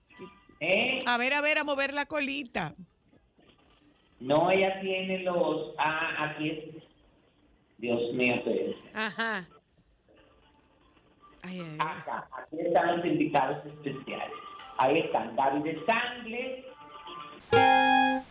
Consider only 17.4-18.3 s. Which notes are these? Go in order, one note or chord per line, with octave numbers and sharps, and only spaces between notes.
C4 A#4 G#5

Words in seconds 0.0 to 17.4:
¿Eh? A ver, a ver, a mover la colita. No, ella tiene los... Ah, aquí es... Dios mío, pues. Ajá. Ay, ay, ay. Acá, aquí están los invitados especiales. Ahí están David de Sangle.